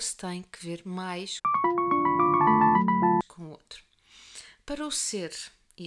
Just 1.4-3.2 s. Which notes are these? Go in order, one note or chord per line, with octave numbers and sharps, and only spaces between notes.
D6
C#6
F4 B5
C#6
D4 C#6
B5
F4 D6
C#6
A5
A3 B5
A5
F#3 B5
B5
F4 A5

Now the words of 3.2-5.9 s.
com o outro. Para o ser, e